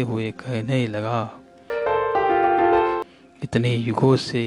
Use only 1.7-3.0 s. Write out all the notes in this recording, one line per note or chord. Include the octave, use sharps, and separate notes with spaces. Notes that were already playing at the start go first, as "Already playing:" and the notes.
Already playing: A#4 D5
A4 C5
G4
F4
G4
F4 A4
A4 C5